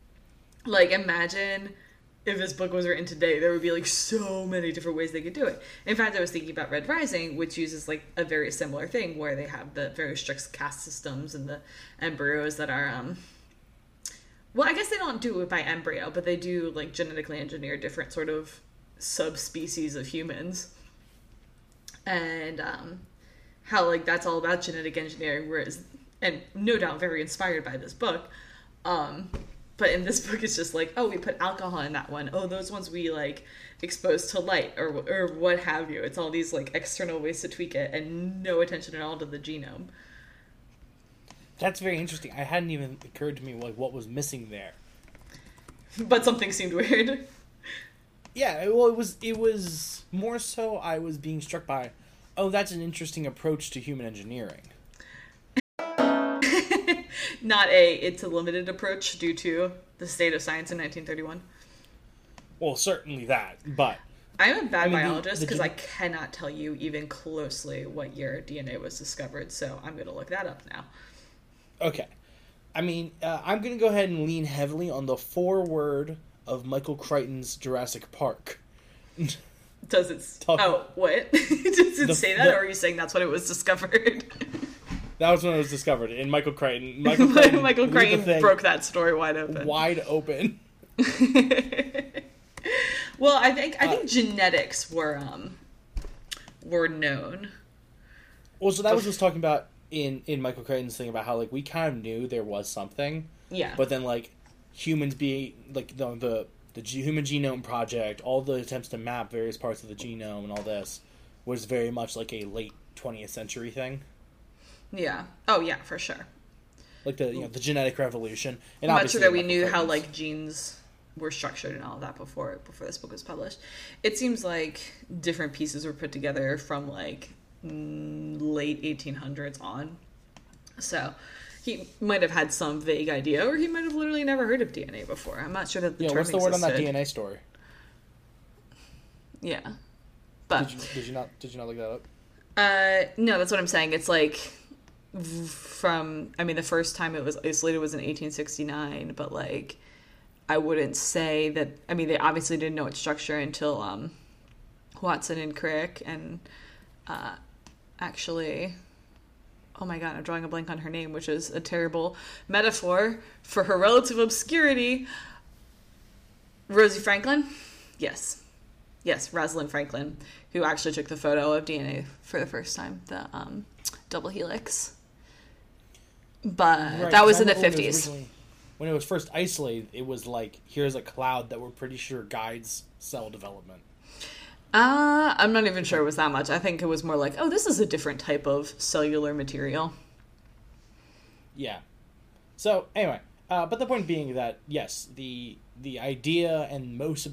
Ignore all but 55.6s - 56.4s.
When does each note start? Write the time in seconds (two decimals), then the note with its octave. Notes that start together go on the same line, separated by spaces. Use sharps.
55.79 E4
55.98 A3 B3 C#4 D#4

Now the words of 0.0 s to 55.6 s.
Like imagine if this book was written today, there would be like so many different ways they could do it. In fact, I was thinking about Red Rising, which uses like a very similar thing where they have the very strict caste systems and the embryos that are um well, I guess they don't do it by embryo, but they do like genetically engineer different sort of subspecies of humans. And um, how like that's all about genetic engineering, whereas and no doubt very inspired by this book. Um, but in this book, it's just like, oh, we put alcohol in that one. Oh, those ones we like exposed to light or or what have you. It's all these like external ways to tweak it, and no attention at all to the genome. That's very interesting. I hadn't even occurred to me like what was missing there. But something seemed weird. Yeah, well, it was it was more so I was being struck by, oh, that's an interesting approach to human engineering.